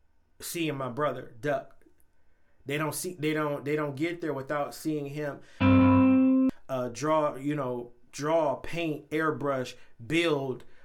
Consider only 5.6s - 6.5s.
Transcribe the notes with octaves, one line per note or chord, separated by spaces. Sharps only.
G2 C4
G2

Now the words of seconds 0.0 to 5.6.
seeing my brother Duck. They don't see. They don't. They don't get there without seeing him